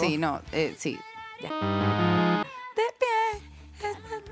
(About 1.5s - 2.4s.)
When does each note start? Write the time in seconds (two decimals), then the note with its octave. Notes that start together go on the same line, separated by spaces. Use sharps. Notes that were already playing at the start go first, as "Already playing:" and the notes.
Already playing: D#4
1.62 G2
1.81 G#2
1.99 F3
2.18 G#3